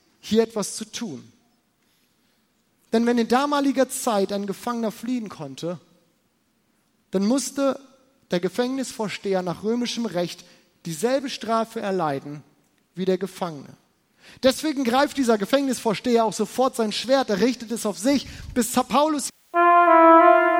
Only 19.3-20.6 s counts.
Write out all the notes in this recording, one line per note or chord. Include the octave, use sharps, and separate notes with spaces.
F4
E4
F4